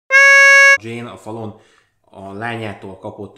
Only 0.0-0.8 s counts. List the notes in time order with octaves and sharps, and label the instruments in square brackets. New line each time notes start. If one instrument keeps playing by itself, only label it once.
[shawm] C#5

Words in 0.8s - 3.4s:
Jane a falon a lányától kapott